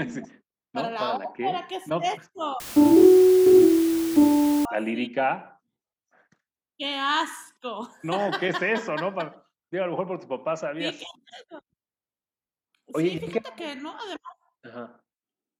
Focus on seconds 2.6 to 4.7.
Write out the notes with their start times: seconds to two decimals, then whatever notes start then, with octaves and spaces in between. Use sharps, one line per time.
2.76 D4
2.85 E4
2.96 F#4
3.46 F#4
3.56 E4
4.16 D4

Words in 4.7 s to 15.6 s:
La lírica. ¡Qué asco! No, ¿qué es eso? No, digo, a lo mejor por tu papá sabías. Sí, Oye, fíjate que no, además. Ajá.